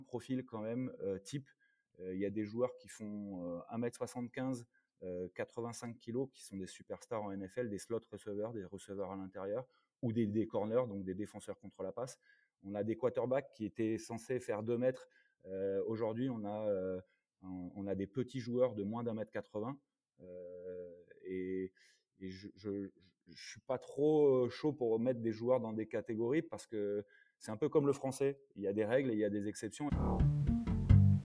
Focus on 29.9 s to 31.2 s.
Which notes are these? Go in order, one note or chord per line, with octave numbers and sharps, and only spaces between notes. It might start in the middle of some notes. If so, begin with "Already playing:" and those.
D1
D3
A#3
F#1 A3
G2 D3